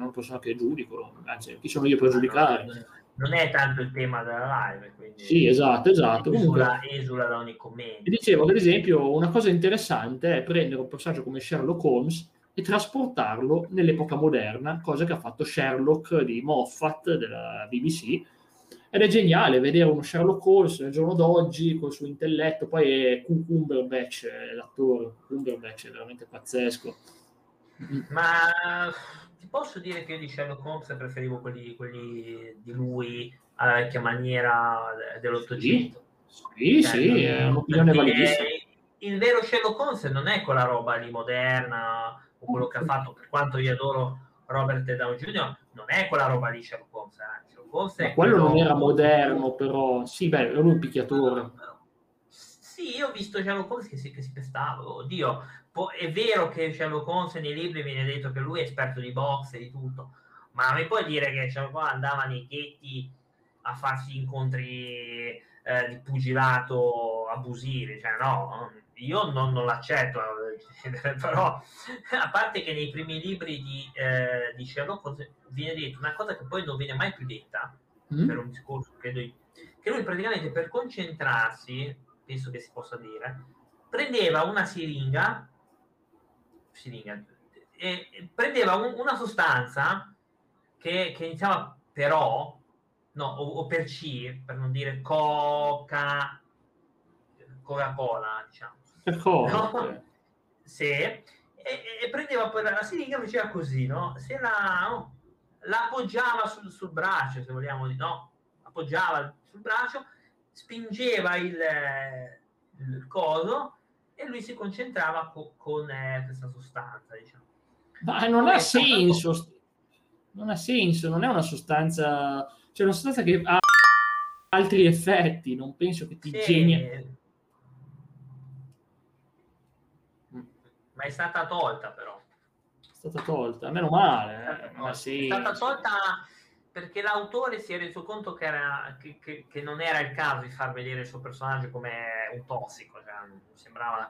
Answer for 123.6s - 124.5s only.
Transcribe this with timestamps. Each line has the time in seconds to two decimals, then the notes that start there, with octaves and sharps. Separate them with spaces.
123.64 D6
123.69 F6
123.74 A6
123.79 A#6
123.84 D6